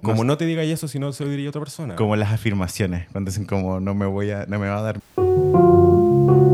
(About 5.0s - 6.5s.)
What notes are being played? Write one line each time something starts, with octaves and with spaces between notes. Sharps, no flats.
F#2 F#4
D3
F3 F4
F#2
G#3
C#3
C#3 F#4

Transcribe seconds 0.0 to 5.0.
Como no, te diga eso, si no se lo diría a otra persona. Como las afirmaciones, cuando dicen como no me voy a, no me va a dar